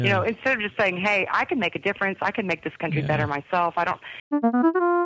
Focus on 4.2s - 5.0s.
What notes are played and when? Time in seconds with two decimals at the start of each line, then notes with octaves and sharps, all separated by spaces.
4.32 D4
4.43 A#3
4.53 B3
4.63 E4
4.75 F#4
4.79 F4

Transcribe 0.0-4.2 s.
you know, instead of just saying, "Hey, I can make a difference. I can make this country yeah. better myself." I don't,